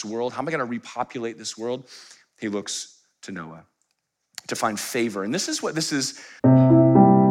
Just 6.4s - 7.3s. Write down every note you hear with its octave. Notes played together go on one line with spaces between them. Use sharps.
C3
E4
G3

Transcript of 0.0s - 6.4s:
world? How am I going to repopulate this world? He looks to Noah to find favor. And this is what this is